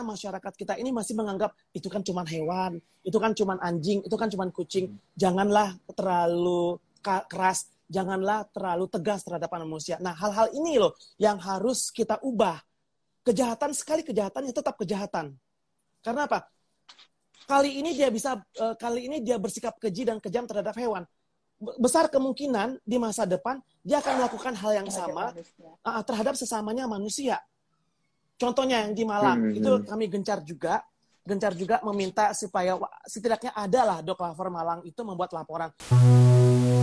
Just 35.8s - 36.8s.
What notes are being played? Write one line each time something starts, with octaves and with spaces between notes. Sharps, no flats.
B2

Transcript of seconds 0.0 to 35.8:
masyarakat kita ini masih menganggap itu kan cuman hewan, itu kan cuman anjing, itu kan cuman kucing. Janganlah terlalu keras, janganlah terlalu tegas terhadap manusia. Nah, hal-hal ini loh yang harus kita ubah. Kejahatan sekali kejahatan ya tetap kejahatan. Karena apa? Kali ini dia bisa eh, kali ini dia bersikap keji dan kejam terhadap hewan. Be- Besar kemungkinan di masa depan dia akan melakukan hal yang sama uh, terhadap sesamanya manusia. Contohnya yang di Malang Hmm, itu hmm. kami gencar juga, gencar juga meminta supaya setidaknya adalah Dok Lapor Malang itu membuat laporan.